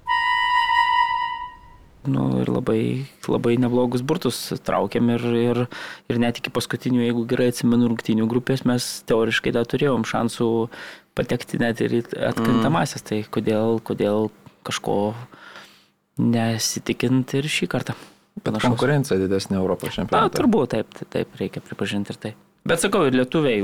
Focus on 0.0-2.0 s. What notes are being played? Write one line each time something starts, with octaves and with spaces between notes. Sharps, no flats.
A#5 B5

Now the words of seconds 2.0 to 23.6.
nu, ir labai, labai neblogus burtus traukėm ir, ir, ir net iki paskutinių, jeigu gerai atsimenu, rungtinių grupės mes teoriškai dar turėjom šansų patekti net ir atkrintamasias, mm. tai kodėl, kodėl kažko nesitikinti ir šį kartą. Bet konkurencija didesnė Europos čempionate. Na, turbūt taip, taip, reikia pripažinti ir tai. Bet sakau, ir lietuviai